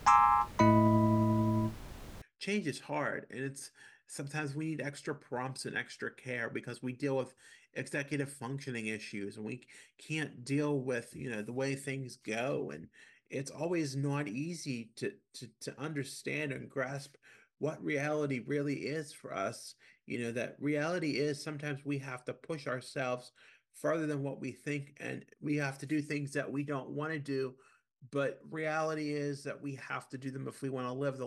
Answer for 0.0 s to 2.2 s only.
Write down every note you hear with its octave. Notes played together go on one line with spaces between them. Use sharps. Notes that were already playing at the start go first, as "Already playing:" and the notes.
G#5 A#5 C6 D6 E6
A2 A3 E4 D#5 B5